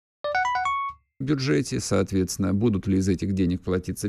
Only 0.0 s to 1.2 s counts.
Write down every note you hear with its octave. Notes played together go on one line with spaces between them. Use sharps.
D5
F#5
B5
F#5
C#6